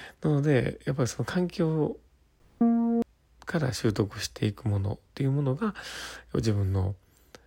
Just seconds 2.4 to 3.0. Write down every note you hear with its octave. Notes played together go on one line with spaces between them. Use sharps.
A#3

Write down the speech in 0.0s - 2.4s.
なので、やっぱりその環境